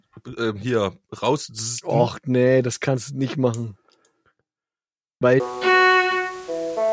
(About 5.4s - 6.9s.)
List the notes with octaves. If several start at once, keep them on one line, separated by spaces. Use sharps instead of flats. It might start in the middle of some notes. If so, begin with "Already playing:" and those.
Already playing: B2
F#4
E3
A3